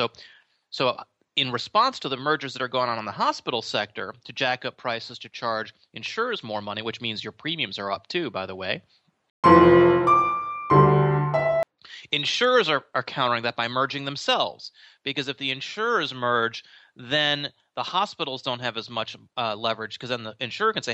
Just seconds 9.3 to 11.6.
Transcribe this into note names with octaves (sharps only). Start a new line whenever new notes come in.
F1 F2 E3 C6
D6
D2 D3 G3 C6
E5